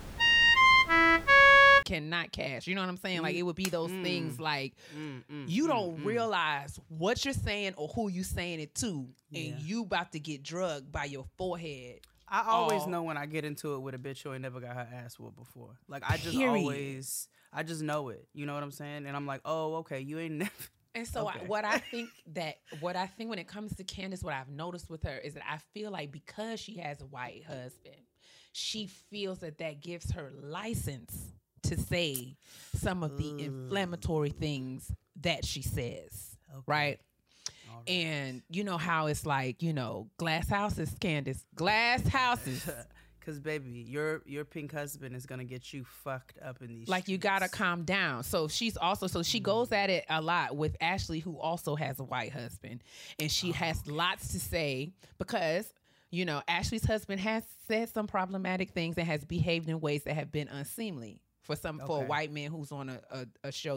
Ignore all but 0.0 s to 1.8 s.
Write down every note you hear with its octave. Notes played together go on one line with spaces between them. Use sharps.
A#5
C6
E4
C#5